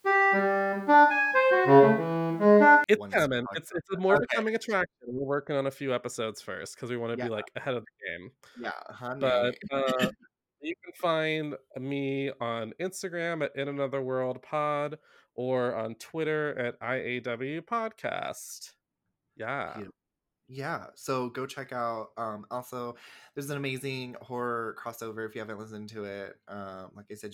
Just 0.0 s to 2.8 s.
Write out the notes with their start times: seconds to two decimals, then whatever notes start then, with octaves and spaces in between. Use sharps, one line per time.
0.05 G4
0.33 G3
0.88 D4
1.10 G#5
1.34 C5
1.52 F#4
1.66 C#3
1.82 A3
1.97 E3
2.39 G#3
2.60 D4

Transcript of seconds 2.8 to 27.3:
It's coming. It's, it's a more Okay. becoming attraction. We're working on a few episodes first because we want to Yeah. be like ahead of the game. Yeah, honey. But uh, you can find me on Instagram at In Another World Pod or on Twitter at IAW Podcast. Yeah. Beautiful. yeah so go check out um also there's an amazing horror crossover if you haven't listened to it um like i said